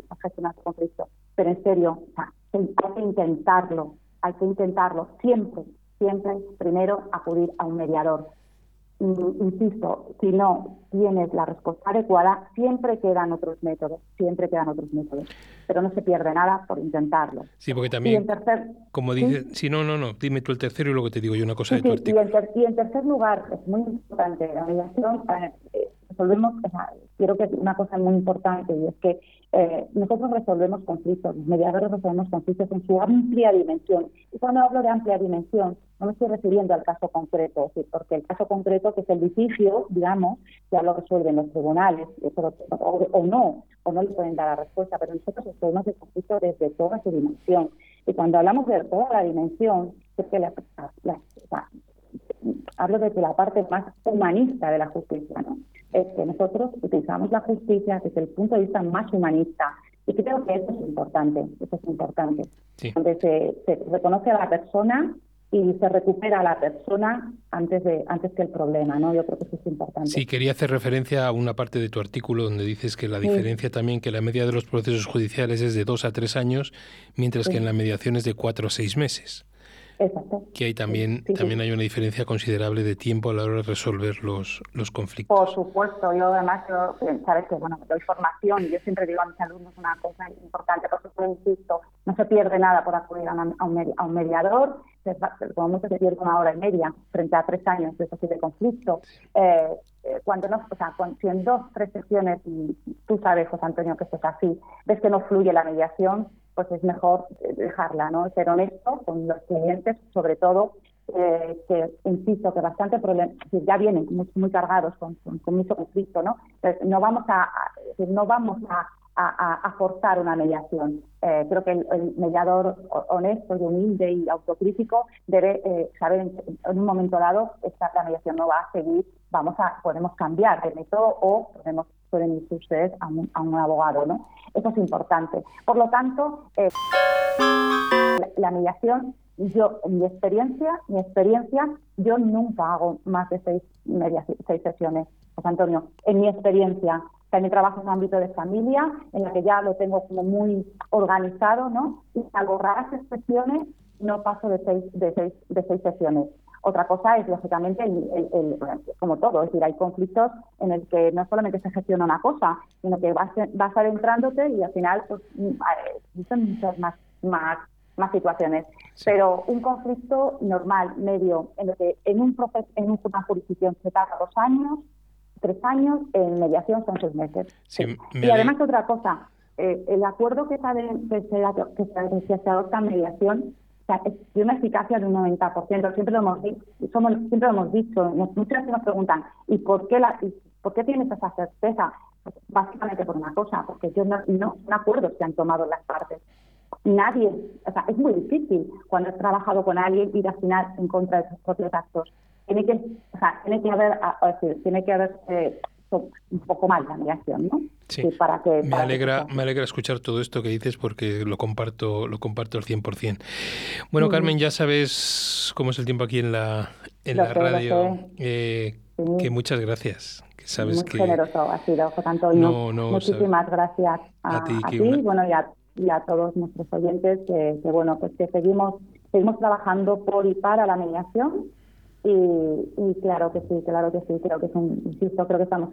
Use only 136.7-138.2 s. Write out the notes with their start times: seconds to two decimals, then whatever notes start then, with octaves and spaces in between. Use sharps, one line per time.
136.75 C6
136.91 C#5 D5 F#5 F6 A6
137.15 C#5
137.39 C4 G#4 C6 D6 E6 G#6
137.70 C#6 D#6 G6
137.91 A#3 F#4 C5 B5 A6